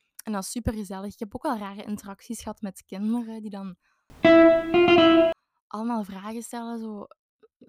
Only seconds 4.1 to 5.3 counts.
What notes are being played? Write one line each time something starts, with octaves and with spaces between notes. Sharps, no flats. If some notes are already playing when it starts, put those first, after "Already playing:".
E4
F4
F4
E4